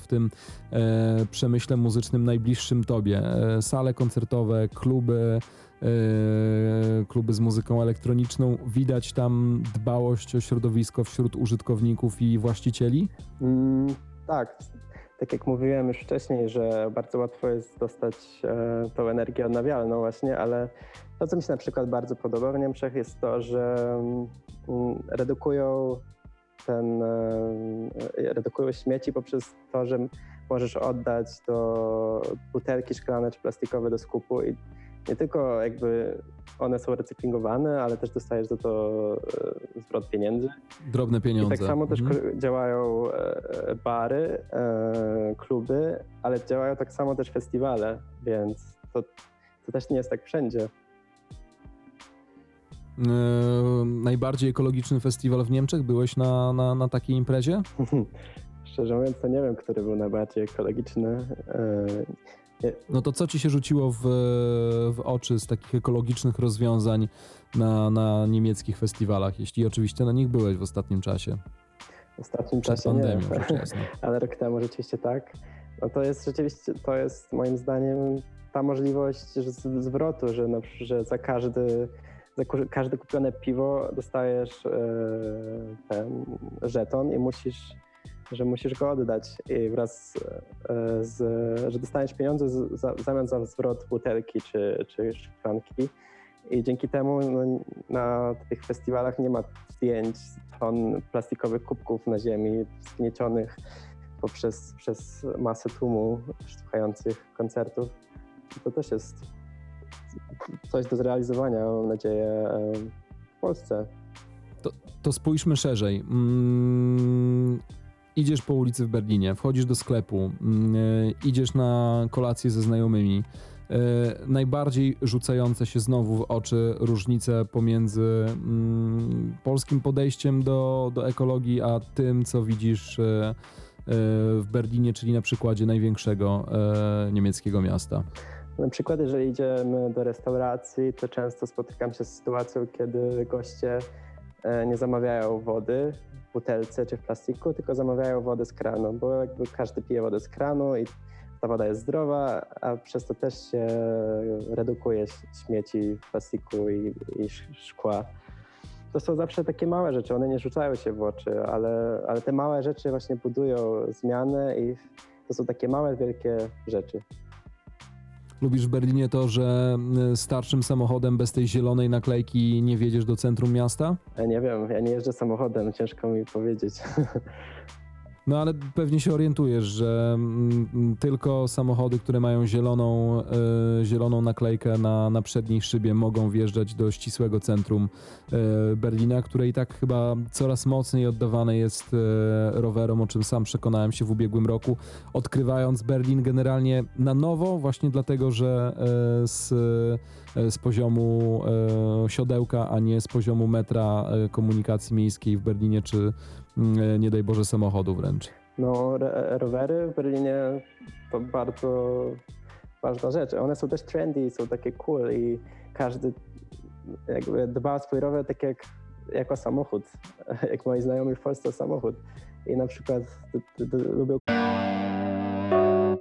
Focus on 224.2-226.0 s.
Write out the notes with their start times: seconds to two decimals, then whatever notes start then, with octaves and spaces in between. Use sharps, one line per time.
224.28 G2 A#3 D5 F#5
225.52 F#4 C#5 D#5 E5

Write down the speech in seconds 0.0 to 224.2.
w tym przemyśle muzycznym najbliższym tobie. Sale koncertowe, kluby, kluby z muzyką elektroniczną. Widać tam dbałość o środowisko wśród użytkowników i właścicieli? Mm, tak, tak jak mówiłem już wcześniej, że bardzo łatwo jest dostać e, tą energię odnawialną właśnie, ale to, co mi się na przykład bardzo podoba w Niemczech jest to, że mm, redukują ten, e, redukują śmieci poprzez to, że możesz oddać do butelki szklane czy plastikowe do skupu i nie tylko jakby one są recyklingowane, ale też dostajesz za to e, zwrot pieniędzy. Drobne pieniądze. I tak samo mhm. też działają e, bary, e, kluby, ale działają tak samo też festiwale, więc to, to też nie jest tak wszędzie. najbardziej ekologiczny festiwal w Niemczech? Byłeś na, na, na takiej imprezie? Szczerze mówiąc, to nie wiem, który był najbardziej ekologiczny. No to co ci się rzuciło w, w oczy z takich ekologicznych rozwiązań na, na niemieckich festiwalach, jeśli oczywiście na nich byłeś w ostatnim czasie? W ostatnim Przed czasie pandemią, nie, ale rok temu rzeczywiście tak. No to jest rzeczywiście, to jest moim zdaniem ta możliwość zwrotu, że, no, że za każdy za każde kupione piwo dostajesz e, ten żeton i musisz że musisz go oddać i wraz e, z, że dostaniesz pieniądze za, w zamian za zwrot butelki czy, czy szklanki. I dzięki temu no, na tych festiwalach nie ma zdjęć ton plastikowych kubków na ziemi, zgniecionych poprzez przez masę tłumu słuchających koncertów. To też jest coś do zrealizowania, mam nadzieję, w Polsce. To, to spójrzmy szerzej. Mm, idziesz po ulicy w Berlinie, wchodzisz do sklepu, mm, idziesz na kolację ze znajomymi. E, najbardziej rzucające się znowu w oczy różnice pomiędzy mm, polskim podejściem do, do ekologii, a tym, co widzisz e, w Berlinie, czyli na przykładzie największego niemieckiego miasta. Na przykład, jeżeli idziemy do restauracji, to często spotykam się z sytuacją, kiedy goście nie zamawiają wody butelce czy w plastiku, tylko zamawiają wodę z kranu, bo jakby każdy pije wodę z kranu i ta woda jest zdrowa, a przez to też się redukuje śmieci w plastiku i, i szkła. To są zawsze takie małe rzeczy, one nie rzucają się w oczy, ale, ale te małe rzeczy właśnie budują zmiany i to są takie małe, wielkie rzeczy. Lubisz w Berlinie to, że y, starszym samochodem bez tej zielonej naklejki nie wjedziesz do centrum miasta? Ja nie wiem, ja nie jeżdżę samochodem, ciężko mi powiedzieć. No ale pewnie się orientujesz, że mm, tylko samochody, które mają zieloną, e, zieloną naklejkę na, na przedniej szybie mogą wjeżdżać do ścisłego centrum e, Berlina, które i tak chyba coraz mocniej oddawane jest e, rowerom, o czym sam przekonałem się w ubiegłym roku, odkrywając Berlin generalnie na nowo, właśnie dlatego, że z, z poziomu siodełka, a nie z poziomu metra komunikacji miejskiej w Berlinie, czy mm, nie daj Boże samochodu wręcz. No, rowery w Berlinie to bardzo ważna rzecz. One są też trendy, są takie cool i każdy jakby dba o swój rower tak jak jako samochód, jak moi znajomi w Polsce samochód. I na przykład lubią